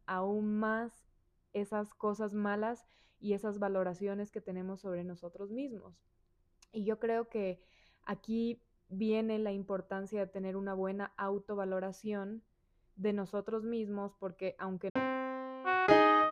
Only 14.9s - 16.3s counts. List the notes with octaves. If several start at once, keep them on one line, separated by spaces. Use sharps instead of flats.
C4
F#4
D#4 G#4 D#5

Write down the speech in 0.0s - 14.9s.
aún más esas cosas malas y esas valoraciones que tenemos sobre nosotros mismos. Y yo creo que aquí viene la importancia de tener una buena autovaloración de nosotros mismos, porque aunque